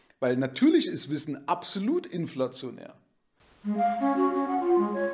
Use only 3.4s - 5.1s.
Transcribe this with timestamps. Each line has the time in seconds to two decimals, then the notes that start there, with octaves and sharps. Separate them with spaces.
3.65 G#3
3.77 F5
4.00 C#4
4.16 F#4
4.34 C#4
4.48 F#5
4.60 F4
4.78 G#3
4.93 C#5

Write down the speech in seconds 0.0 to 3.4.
Weil natürlich ist Wissen absolut inflationär.